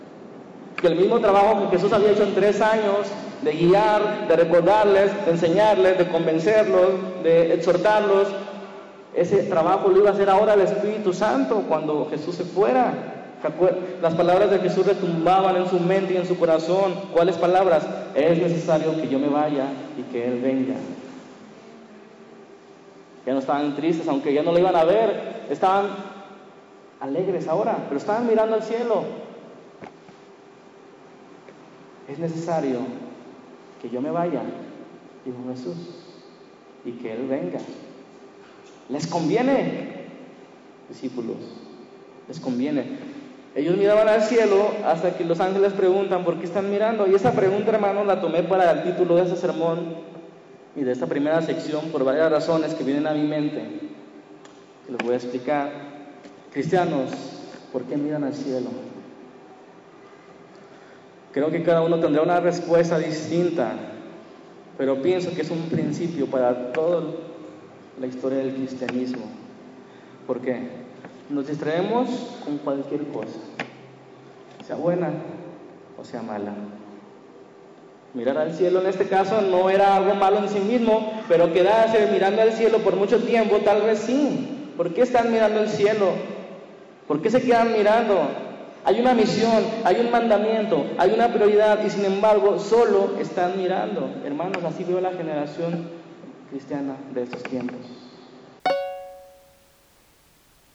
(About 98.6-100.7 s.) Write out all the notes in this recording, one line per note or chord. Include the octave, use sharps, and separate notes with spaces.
C#5 F#5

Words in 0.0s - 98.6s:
Que el mismo trabajo que Jesús había hecho en tres años, de guiar, de recordarles, de enseñarles, de convencerlos, de exhortarlos, ese trabajo lo iba a hacer ahora el Espíritu Santo cuando Jesús se fuera. Las palabras de Jesús retumbaban en su mente y en su corazón. ¿Cuáles palabras? Es necesario que yo me vaya y que Él venga. Ya no estaban tristes, aunque ya no lo iban a ver, estaban alegres ahora, pero estaban mirando al cielo. Es necesario que yo me vaya, dijo Jesús, y que Él venga. Les conviene, discípulos, les conviene. Ellos miraban al cielo hasta que los ángeles preguntan, ¿por qué están mirando? Y esa pregunta, hermano, la tomé para el título de ese sermón y de esta primera sección por varias razones que vienen a mi mente, que les voy a explicar. Cristianos, ¿por qué miran al cielo? Creo que cada uno tendrá una respuesta distinta, pero pienso que es un principio para toda la historia del cristianismo. ¿Por qué? Nos distraemos con cualquier cosa, sea buena o sea mala. Mirar al cielo en este caso no era algo malo en sí mismo, pero quedarse mirando al cielo por mucho tiempo tal vez sí. ¿Por qué están mirando el cielo? ¿Por qué se quedan mirando? Hay una misión, hay un mandamiento, hay una prioridad y sin embargo solo están mirando. Hermanos, así veo la generación cristiana de estos tiempos.